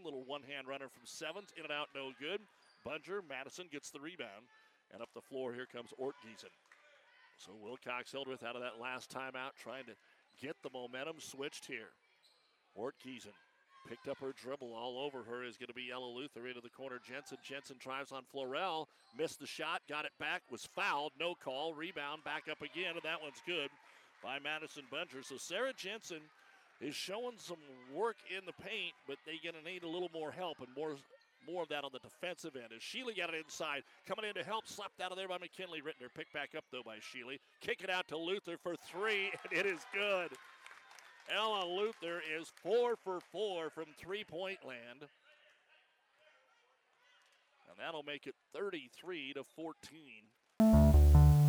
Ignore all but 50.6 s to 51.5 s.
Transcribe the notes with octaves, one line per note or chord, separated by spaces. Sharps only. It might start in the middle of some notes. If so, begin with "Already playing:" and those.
Already playing: A3
D2
D2
D3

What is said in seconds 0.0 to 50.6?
Little one-hand runner from seventh. In and out, no good. Bunger, Madison gets the rebound. And up the floor, here comes Ort Giesen. So Wilcox Hildreth out of that last timeout trying to get the momentum switched here. Ort Giesen Picked up her dribble all over her is going to be Ella Luther into the corner. Jensen. Jensen drives on Florell. Missed the shot. Got it back. Was fouled. No call. Rebound. Back up again. And that one's good by Madison Bunger. So Sarah Jensen is showing some work in the paint, but they're going to need a little more help and more more of that on the defensive end. As Sheely got it inside, coming in to help, slapped out of there by McKinley Rittner. Picked back up though by Sheely. Kick it out to Luther for three, and it is good. Ella Luther is four for four from three point land. And that'll make it 33 to 14.